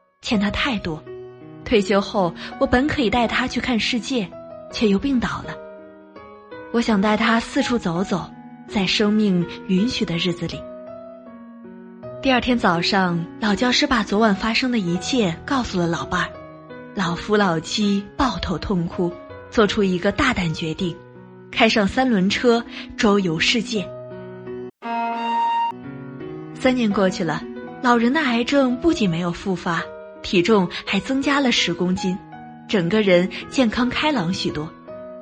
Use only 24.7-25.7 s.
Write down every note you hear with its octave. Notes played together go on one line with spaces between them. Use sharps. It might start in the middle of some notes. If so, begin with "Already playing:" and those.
A#3
A#5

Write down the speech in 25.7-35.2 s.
三年过去了，老人的癌症不仅没有复发，体重还增加了十公斤，整个人健康开朗许多。